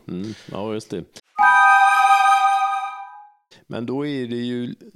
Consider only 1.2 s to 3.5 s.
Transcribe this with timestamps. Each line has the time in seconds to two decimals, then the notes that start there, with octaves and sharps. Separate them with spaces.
1.39 G5 G#5 B5 D#6 G6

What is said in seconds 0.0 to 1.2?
Mm, ja, just det.